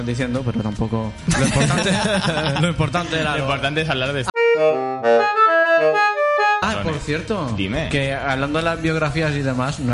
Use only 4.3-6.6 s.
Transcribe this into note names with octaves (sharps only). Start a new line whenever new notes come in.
A#4
D#3
C3
A#2
G#4
A4
E4
E4
D#3
G#4
D5
G#4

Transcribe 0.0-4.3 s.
diciendo, pero tampoco. Lo importante, lo importante era. Lo importante es hablar de Ah,